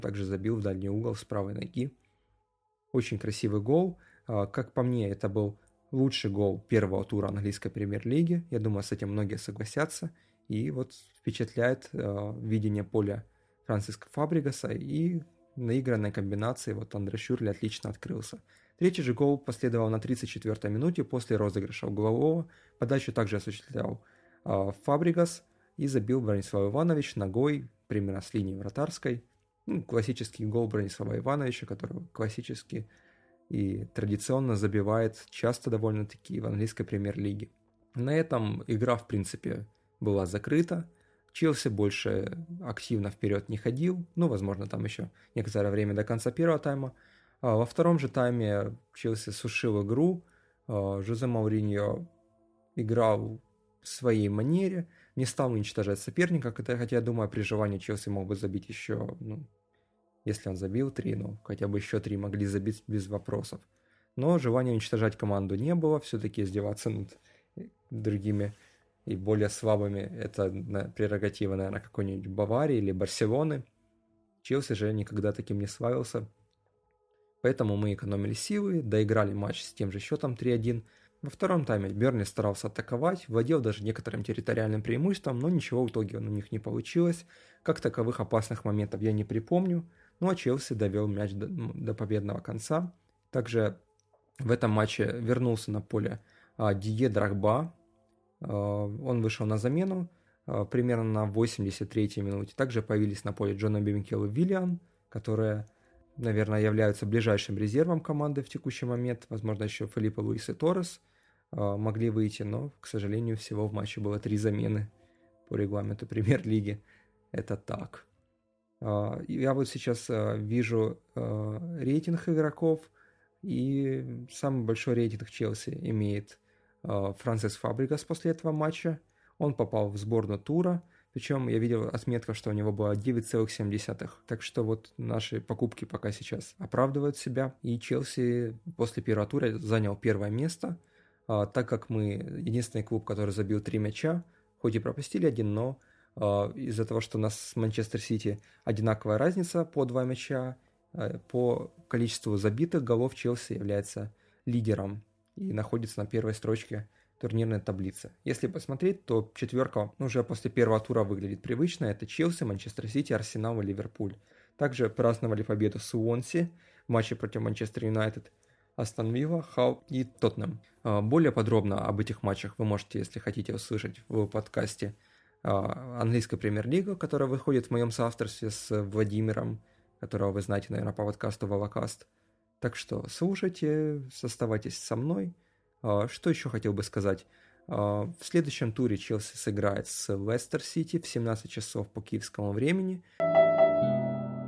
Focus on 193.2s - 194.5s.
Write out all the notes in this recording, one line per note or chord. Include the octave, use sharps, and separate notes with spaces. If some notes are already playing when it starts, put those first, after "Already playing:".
Already playing: E3 E5
E5
E5
C3 G#3 B3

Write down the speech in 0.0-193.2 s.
также забил в дальний угол с правой ноги. Очень красивый гол. А, как по мне, это был лучший гол первого тура английской премьер-лиги. Я думаю, с этим многие согласятся. И вот впечатляет э, видение поля Франциска Фабригаса и наигранной комбинации вот Андре Шюрли отлично открылся. Третий же гол последовал на 34-й минуте после розыгрыша углового. Подачу также осуществлял э, Фабригас и забил Бронислав Иванович ногой примерно с линии вратарской ну, классический гол Бронислава Ивановича, который классически и традиционно забивает часто довольно-таки в английской премьер-лиге. На этом игра, в принципе, была закрыта. Челси больше активно вперед не ходил, ну, возможно, там еще некоторое время до конца первого тайма. А во втором же тайме Челси сушил игру, а, Жозе Мауриньо играл в своей манере, не стал уничтожать соперника, хотя я думаю, при желании Челси мог бы забить еще, ну, если он забил три, ну, хотя бы еще три могли забить без вопросов. Но желания уничтожать команду не было, все-таки издеваться над другими и более слабыми. Это прерогатива, наверное, какой-нибудь Баварии или Барселоны. Челси же никогда таким не славился. Поэтому мы экономили силы, доиграли матч с тем же счетом 3-1. Во втором тайме Берни старался атаковать, владел даже некоторым территориальным преимуществом, но ничего в итоге у них не получилось. Как таковых опасных моментов я не припомню. Ну а Челси довел мяч до, до победного конца. Также в этом матче вернулся на поле а, Дие Драгба. А, он вышел на замену а, примерно на 83-й минуте. Также появились на поле Джона Бимикел и Виллиан, которые, наверное, являются ближайшим резервом команды в текущий момент. Возможно, еще Филиппо Луис и Торрес могли выйти, но, к сожалению, всего в матче было три замены по регламенту премьер-лиги. Это так. А, я вот сейчас а, вижу а, рейтинг игроков, и самый большой рейтинг Челси имеет Франсис Фабригас после этого матча. Он попал в сборную тура, причем я видел отметка, что у него было 9,7. Так что вот наши покупки пока сейчас оправдывают себя. И Челси после первого тура занял первое место, так как мы единственный клуб, который забил три мяча, хоть и пропустили один, но а, из-за того, что у нас с Манчестер Сити одинаковая разница по два мяча, а, по количеству забитых голов Челси является лидером и находится на первой строчке турнирной таблицы. Если посмотреть, то четверка уже после первого тура выглядит привычно. Это Челси, Манчестер Сити, Арсенал и Ливерпуль. Также праздновали победу Суонси в матче против Манчестер Юнайтед, Астон Вилла, Хау и Тоттенхэм. А, более подробно об этих матчах вы можете, если хотите, услышать в подкасте а, английская премьер-лига, которая выходит в моем соавторстве с Владимиром, которого вы знаете, наверное, по подкасту Волокаст. Так что слушайте, оставайтесь со мной. А, что еще хотел бы сказать? А, в следующем туре Челси сыграет с Лестер Сити в 17 часов по киевскому времени